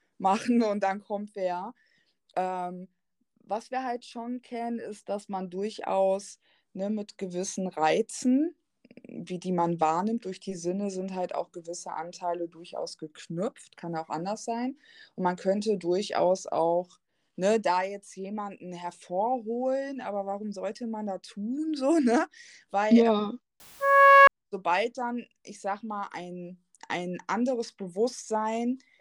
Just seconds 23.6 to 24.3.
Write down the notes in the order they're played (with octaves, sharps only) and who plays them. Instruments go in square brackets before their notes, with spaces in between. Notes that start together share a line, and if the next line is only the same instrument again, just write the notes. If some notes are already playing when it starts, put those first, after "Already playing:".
[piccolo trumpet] C#5